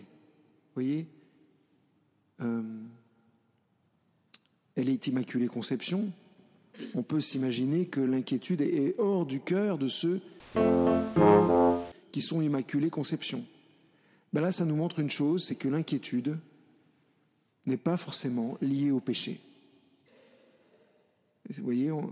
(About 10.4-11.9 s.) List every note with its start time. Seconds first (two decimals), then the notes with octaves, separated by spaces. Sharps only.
10.55 F2 A3
10.87 A3
11.16 G#2 F3
11.47 F2